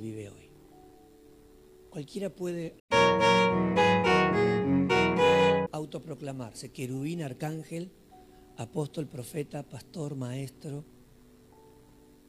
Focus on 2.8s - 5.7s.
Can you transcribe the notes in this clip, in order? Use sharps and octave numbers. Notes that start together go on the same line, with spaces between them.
E2 B2 F#3 A#4 C#5
A#2 F#3 A#4 C#5
E2 B2 F#3
G#2 F#3 G#4 B4
E2 D#3 F#3 F#4 A#4
A#2 F#3 G#4
F#2 C#3 F#3
E2 B2 F#3 F#4 A#4
F#2 D#3 F#3 G#4 B4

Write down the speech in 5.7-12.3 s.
autoproclamarse querubín, arcángel, apóstol, profeta, pastor, maestro